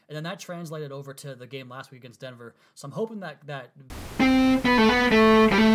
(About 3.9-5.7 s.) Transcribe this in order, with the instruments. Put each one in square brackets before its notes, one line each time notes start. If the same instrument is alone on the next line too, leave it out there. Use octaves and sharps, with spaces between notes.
[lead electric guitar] C4
B3
A3
B3
A3
G3
A3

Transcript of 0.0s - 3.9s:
and then that translated over to the game last week against Denver. So I'm hoping that that